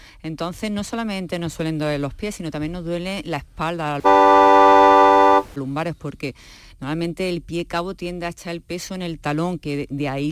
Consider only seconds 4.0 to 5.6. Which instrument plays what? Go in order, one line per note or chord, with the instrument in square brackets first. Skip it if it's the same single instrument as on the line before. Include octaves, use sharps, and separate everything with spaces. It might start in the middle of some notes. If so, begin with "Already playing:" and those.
[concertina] D4 G4 B4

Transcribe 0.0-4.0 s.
Entonces no solamente nos suelen doler los pies, sino también nos duele la espalda, las